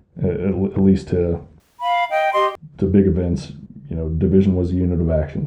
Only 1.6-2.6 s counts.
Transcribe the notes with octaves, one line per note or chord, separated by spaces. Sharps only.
F5 B5
D#5 G5
G4 D#5 C6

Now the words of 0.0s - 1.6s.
uh, at least to